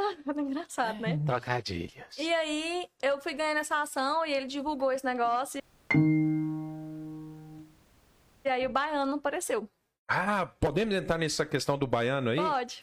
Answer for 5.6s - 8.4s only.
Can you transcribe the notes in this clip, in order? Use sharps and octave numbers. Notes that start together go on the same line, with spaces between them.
D#3 C7